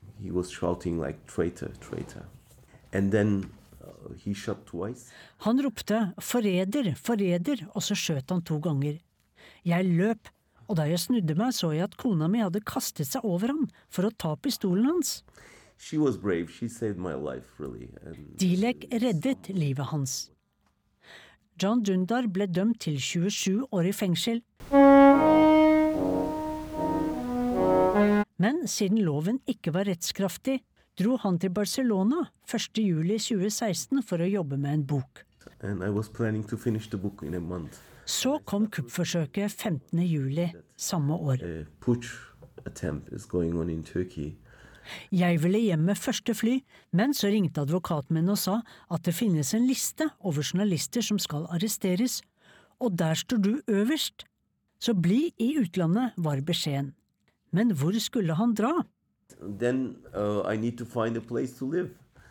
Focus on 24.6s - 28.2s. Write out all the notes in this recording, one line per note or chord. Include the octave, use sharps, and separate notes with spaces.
C#4
G#2 D#3 D#4
F#2 C#3 E3 D#4
F#2 E3 D#4
B3
F#2 D#3 F#3
G#3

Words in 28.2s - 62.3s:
men siden loven ikke var rettskraftig, dro han til Barcelona 1.7.2016 for å jobbe med en bok. Så kom kuppforsøket 15.07. samme år. Jeg ville hjem med første fly, men så ringte advokaten min og sa at det finnes en liste over journalister som skal arresteres, og der står du øverst. Så bli i utlandet, var beskjeden. Men hvor skulle han dra? Then uh, I need to find a place to live.